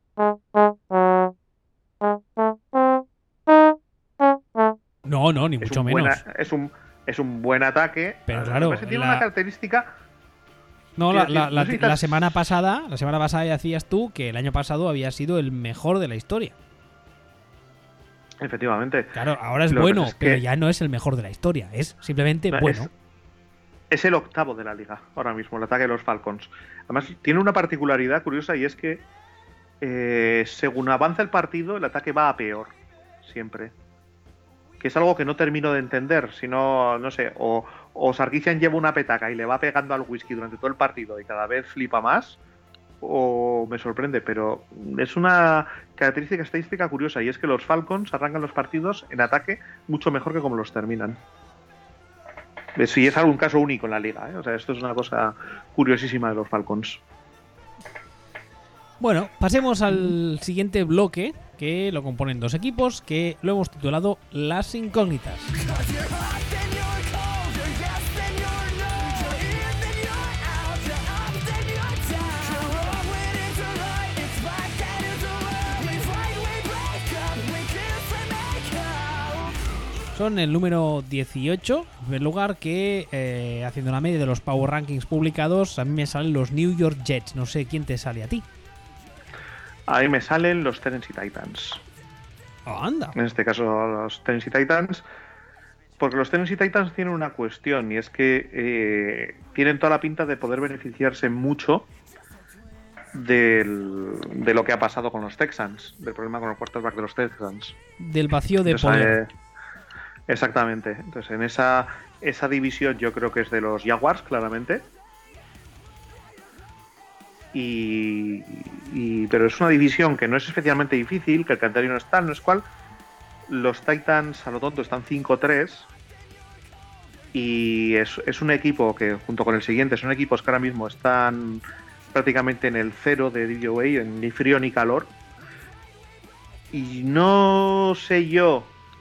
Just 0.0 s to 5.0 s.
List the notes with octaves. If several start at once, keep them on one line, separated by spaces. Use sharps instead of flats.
G#3
G#3
F#3
G#3
A3
C4
D#4
C#4
A3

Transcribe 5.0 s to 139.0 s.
No, no, ni mucho menos. es, un, es un buen ataque. Pero claro. tiene una característica. No, la, la, semana pasada, la semana pasada decías tú que el año pasado había sido el mejor de la historia. Efectivamente. Claro, ahora es bueno, pero ya no es el mejor de la historia, es simplemente bueno. Es, el octavo de la liga ahora mismo, el ataque de los Falcons. Además, tiene una particularidad curiosa y es que eh, según avanza el partido, el ataque va a peor, siempre. Que es algo que no termino de entender, si no, no sé, o, o Sarkisian lleva una petaca y le va pegando al whisky durante todo el partido y cada vez flipa más, o me sorprende, pero es una característica estadística curiosa y es que los Falcons arrancan los partidos en ataque mucho mejor que como los terminan. Si es algún caso único en la liga, ¿eh? o sea, esto es una cosa curiosísima de los Falcons. Bueno, pasemos al siguiente bloque que lo componen dos equipos que lo hemos titulado Las Incógnitas. Son el número 18, en primer lugar, que eh, haciendo la media de los Power Rankings publicados, a mí me salen los New York Jets. No sé quién te sale a ti. A mí me salen los Tennessee Titans. Oh, anda. En este caso, los Tennessee Titans. Porque los Tennessee Titans tienen una cuestión y es que eh, tienen toda la pinta de poder beneficiarse mucho del, de lo que ha pasado con los Texans, del problema con los quarterback de los Texans. Del vacío de poder. Eh, Exactamente. Entonces, en esa, esa división yo creo que es de los Jaguars, claramente. Y, pero es una división que no es especialmente difícil, que el calendario no es tal, no es cual. Los Titans, a lo tonto, están 5-3. Y es, es, un equipo que, junto con el siguiente, son equipos que ahora mismo están prácticamente en el cero de DVOA, ni frío ni calor. Y no sé yo